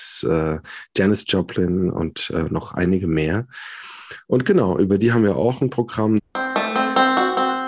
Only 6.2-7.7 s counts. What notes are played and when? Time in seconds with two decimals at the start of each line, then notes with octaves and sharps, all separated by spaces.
6.35 C4
6.56 A3
6.76 C4
6.96 C4
7.17 F#4
7.37 C4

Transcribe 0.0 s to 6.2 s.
äh, Janis Joplin und äh, noch einige mehr. Und genau, über die haben wir auch ein Programm.